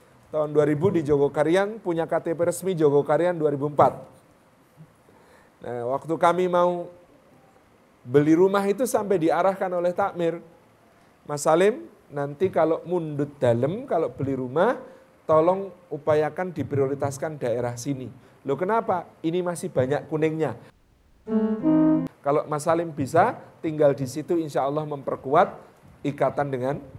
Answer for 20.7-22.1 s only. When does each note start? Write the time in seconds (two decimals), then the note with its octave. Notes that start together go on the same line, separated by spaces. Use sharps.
21.28 G#3 A3
21.63 E3 C4 D#4